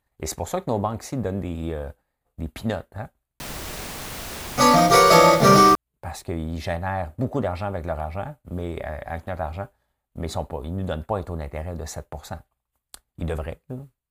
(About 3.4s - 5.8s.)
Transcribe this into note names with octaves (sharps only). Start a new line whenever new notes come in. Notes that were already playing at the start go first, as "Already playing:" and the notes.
B3 C#4 D4 B4 C#5
F3 D#4
F4 G4 A#4 B4 C#5 F#5
E3 F3 D4 C#5 D#5 E5
D2 C3 G3 G4 A#4
D#4 F#4 G4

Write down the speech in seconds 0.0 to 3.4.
Et c'est pour ça que nos banques ici donnent des, euh, pinottes, hein?